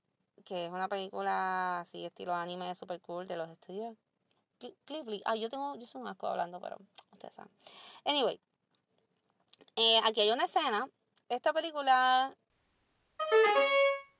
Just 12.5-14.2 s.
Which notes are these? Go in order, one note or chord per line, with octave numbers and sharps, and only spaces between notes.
D#5
A4
G#4
C#5